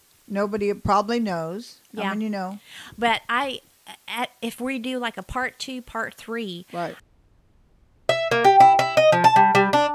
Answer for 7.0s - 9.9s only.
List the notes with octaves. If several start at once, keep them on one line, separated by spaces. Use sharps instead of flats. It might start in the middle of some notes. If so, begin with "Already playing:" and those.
E5
A#3
G4
E4
E4
D#5
F3
A5
G3
G3
D4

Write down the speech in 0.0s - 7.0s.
Nobody probably knows. Yeah. I mean, you know. But I, at, if we do like a part two, part three, Right.